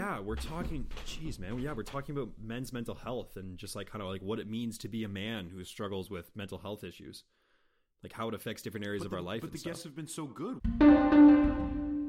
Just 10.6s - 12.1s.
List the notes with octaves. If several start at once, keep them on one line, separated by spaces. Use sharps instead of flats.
A#3
D4
C4
D4
C4
C4
D4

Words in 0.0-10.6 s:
Yeah, we're talking. Jeez, man. Yeah, we're talking about men's mental health and just like kind of like what it means to be a man who struggles with mental health issues. Like how it affects different areas of our life. But the stuff. guests have been so good.